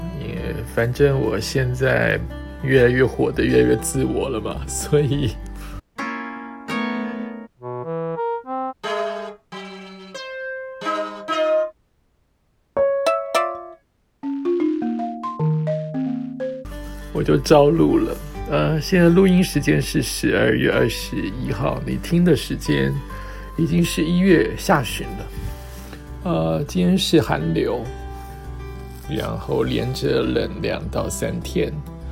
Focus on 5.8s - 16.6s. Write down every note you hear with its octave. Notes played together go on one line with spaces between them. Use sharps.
A#3 C#4 E4 F4
A3 B3 D#4 A#4 C#5
B2
E3
A#4
C4
G3 A3 G#4
F#3
C5
G3 D#4
D#4 F4 D#5
C#5
E5
F4 D5 E5
C#4
F4
D#4
A#3
F5
C6
D#3
D#5
C4
A#3
C5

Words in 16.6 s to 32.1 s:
我就照录了。呃，现在录音时间是十二月二十一号，你听的时间已经是一月下旬了。呃，今天是寒流，然后连着冷两到三天。